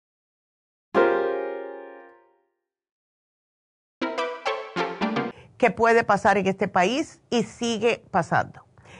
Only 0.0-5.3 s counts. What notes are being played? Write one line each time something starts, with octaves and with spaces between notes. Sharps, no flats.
C#4 F4 G4 G#4 A#4 C5
C4 E4 A#4
B4 E5 D6 G6
A4 C5 C#5 E5 G5
F3 C#4 F4 G4 A4
G3 A3 A#3 D4 G4 G5
C#3 A#3 B3 F4 G4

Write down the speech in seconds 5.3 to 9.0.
que puede pasar en este país y sigue pasando.